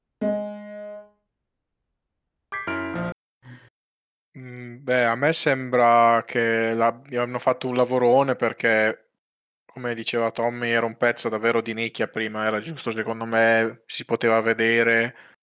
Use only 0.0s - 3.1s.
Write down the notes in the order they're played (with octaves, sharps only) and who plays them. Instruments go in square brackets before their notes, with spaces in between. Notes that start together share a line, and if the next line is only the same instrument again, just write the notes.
[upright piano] G#3
[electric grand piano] D6 G6 G#6 B6 C7
F#2 E4 F6 D7
A#1 F3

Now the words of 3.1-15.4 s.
mm, beh, a me sembra che la, hanno fatto un lavorone perché come diceva Tommy, era un pezzo davvero di nicchia prima, era giusto secondo me, si poteva vedere